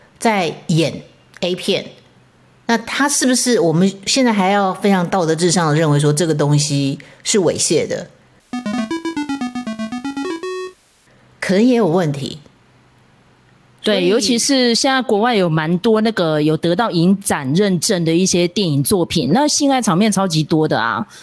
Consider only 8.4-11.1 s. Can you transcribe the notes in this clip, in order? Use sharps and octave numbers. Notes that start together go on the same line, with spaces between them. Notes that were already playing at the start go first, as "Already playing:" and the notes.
B3
G#3
B3
A3
E4
E4
D4
C#4
B3
B3
A3
A3
B3
C#4
C#4
F#4
E4
F#4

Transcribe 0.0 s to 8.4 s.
在演 A 片，那他是不是我们现在还要非常道德至上的认为说这个东西是猥亵的？